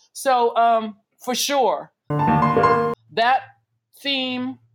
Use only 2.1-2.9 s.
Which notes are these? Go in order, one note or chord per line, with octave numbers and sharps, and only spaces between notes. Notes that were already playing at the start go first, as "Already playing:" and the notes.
Already playing: D3
A5
D#2
C6
A#3
C6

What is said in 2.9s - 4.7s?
that theme,